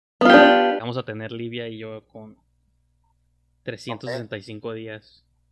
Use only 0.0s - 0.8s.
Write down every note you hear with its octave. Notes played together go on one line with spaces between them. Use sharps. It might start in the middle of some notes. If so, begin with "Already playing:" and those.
B3 D4 F4 G4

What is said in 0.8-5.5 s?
vamos a tener Livia y yo con 365 días.